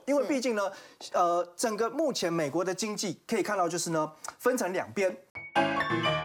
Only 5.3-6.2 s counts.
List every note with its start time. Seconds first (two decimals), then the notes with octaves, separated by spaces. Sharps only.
5.35 C#7
5.55 G#1 C#4 E4 G#5 G6 F7
5.76 C#6 A6
5.90 A#2 E3
6.03 D#2 D#5 D6 D7 F#7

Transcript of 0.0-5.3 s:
因为毕竟呢，呃，整个目前美国的经济可以看到就是呢，分成两边，